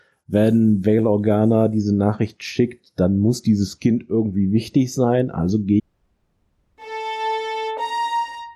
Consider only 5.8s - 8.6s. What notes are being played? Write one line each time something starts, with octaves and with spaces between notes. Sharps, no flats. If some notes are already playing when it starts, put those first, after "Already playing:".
A4
A#5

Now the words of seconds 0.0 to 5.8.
wenn Vale Organa diese Nachricht schickt, dann muss dieses Kind irgendwie wichtig sein, also gehe